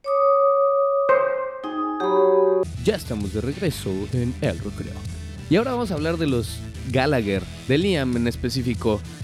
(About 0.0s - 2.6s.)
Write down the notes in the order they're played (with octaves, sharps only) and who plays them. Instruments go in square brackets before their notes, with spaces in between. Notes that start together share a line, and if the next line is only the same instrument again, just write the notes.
[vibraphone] C#5 D6 D#6
[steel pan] C5
[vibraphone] D#4 [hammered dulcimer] G#4
[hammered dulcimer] F#3 [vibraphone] G4 B5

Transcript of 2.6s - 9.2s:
ya estamos de regreso en El Recreo. Y ahora vamos a hablar de los Gallagher, de Liam en específico.